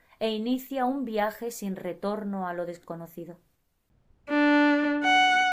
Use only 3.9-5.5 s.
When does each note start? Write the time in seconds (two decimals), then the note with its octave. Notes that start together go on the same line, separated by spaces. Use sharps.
4.29 D4
5.03 F#5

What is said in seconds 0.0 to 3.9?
e inicia un viaje sin retorno a lo desconocido.